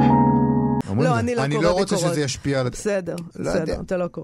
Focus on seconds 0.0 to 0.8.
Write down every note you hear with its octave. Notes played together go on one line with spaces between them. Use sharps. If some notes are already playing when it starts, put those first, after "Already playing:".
Already playing: D#2 C#3 G#3 B3 G#5
A#5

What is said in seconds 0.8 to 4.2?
לא, את זה. אני לא אני קורא לא ביקורות. רוצה שזה ישפיע על... בסדר, לא יודע. בסדר, אתה לא קורא.